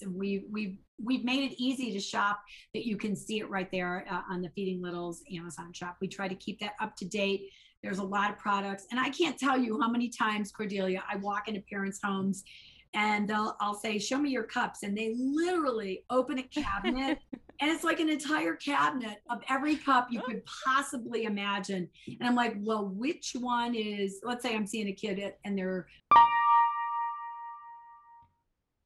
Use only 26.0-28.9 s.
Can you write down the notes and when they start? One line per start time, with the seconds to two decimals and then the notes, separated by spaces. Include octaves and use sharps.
26.11 A#5 D6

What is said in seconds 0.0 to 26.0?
And we we we've made it easy to shop that you can see it right there uh, on the feeding littles amazon shop. We try to keep that up to date. There's a lot of products. And i can't tell you how many times cordelia i walk into parents homes and they'll I'll say, "Show me your cups," and they literally open a cabinet, and it's like an entire cabinet of every cup you could possibly imagine. And I'm like, "Well, which one is?" Let's say I'm seeing a kid and they're